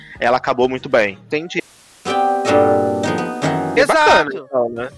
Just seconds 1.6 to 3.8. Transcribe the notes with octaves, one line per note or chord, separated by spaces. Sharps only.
B3 C4 G4 D5 G5
G2 A#2 G3 F#4 A4 D#5
F3 B3 D#4
B3
F#2 D#3 E3 D#4 A#4 F#5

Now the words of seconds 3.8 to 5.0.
Exato. É bacana, então, né?